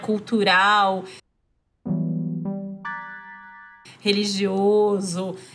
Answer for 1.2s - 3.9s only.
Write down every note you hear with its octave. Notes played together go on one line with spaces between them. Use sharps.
E3 F#3 G3 B3
G3
A#5 D6 F#6 G#6 A6 B6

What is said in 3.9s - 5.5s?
religioso,